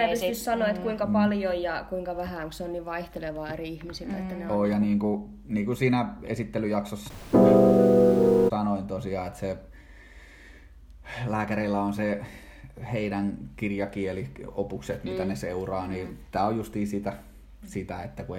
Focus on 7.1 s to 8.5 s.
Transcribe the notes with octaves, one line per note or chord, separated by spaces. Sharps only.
B2 G3 B3 E4 G#4 C5
B4
A#4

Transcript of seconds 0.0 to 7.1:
ei pysty sit- sanoa, että kuinka paljon ja kuinka vähän, kun se on niin vaihtelevaa eri ihmisillä. Että ne on... Joo, ja niin kuin, niin kuin siinä esittelyjaksossa